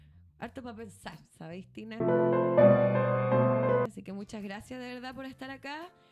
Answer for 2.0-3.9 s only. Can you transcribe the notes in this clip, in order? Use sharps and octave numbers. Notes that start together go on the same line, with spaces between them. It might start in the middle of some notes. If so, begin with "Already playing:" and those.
Already playing: C3 F3 A3
B4
C5
B2 G3 D5
C5
B2 A3 C5
C5
B4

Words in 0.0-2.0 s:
harto para pensar, ¿sabéis, Tina?